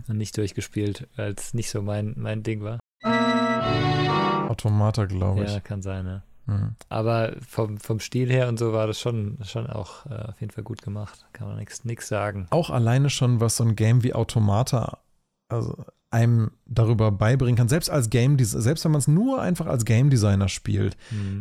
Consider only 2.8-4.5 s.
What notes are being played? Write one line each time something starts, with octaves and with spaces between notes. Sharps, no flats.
B2 A#3 E5 B6
G1 A#2 D3 F#4
E3 G3 A#3